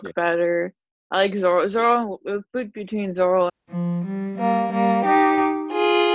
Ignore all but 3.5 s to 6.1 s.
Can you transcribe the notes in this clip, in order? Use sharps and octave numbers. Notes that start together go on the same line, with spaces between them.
F3
G3
G3 A#3
G3 A#3
D#4 G4
F4 G#4